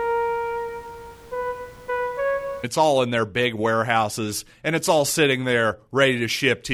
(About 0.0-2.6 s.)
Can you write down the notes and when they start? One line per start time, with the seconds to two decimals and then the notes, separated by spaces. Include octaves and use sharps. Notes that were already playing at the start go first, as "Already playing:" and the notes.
Already playing: A#4
1.32 B4
1.88 B4
2.18 C#5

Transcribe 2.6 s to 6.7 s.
It's all in their big warehouses, and it's all sitting there ready to ship to